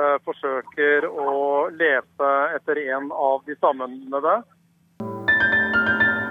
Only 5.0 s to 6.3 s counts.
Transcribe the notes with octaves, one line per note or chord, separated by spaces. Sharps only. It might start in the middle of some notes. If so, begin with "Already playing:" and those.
Already playing: A2 G3
A6
G6
A6
F6
G6
A6